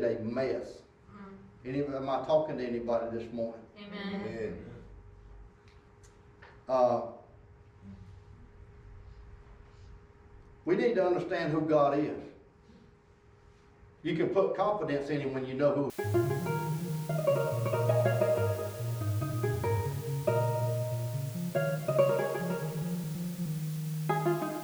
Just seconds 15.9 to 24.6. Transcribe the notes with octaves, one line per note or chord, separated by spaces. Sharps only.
G#4
G#2
A#2 F4
C#3
G#4
F3
D#3 A#4
D#3
F3
D#3
D#3 F5
D#5
C#3 C#5
A#4 D#5
A#2
C#5
A#2 A#4 D#5
D#5 G#5
C#5 F5
A#4 D#5
G#2 A#4
G#4
A#2
G#2 D#4
C#3 D#4
A#2
G#4
F2
G#2 A#4
C#3
C#3
A#2 A#4 D#5
A#2
A#2
C#3
F3
D#3 C#5 F5
C#3 D#5
C#5
A#4
G#4
G#4
F3
A#4
D#3
D#3
F3
D#3
F3
F3
D#3
G#4
F4
D#4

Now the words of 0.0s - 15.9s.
a mess. Any, am I talking to anybody this morning? Amen. Amen. Uh, we need to understand who God is. You can put confidence in Him when you know who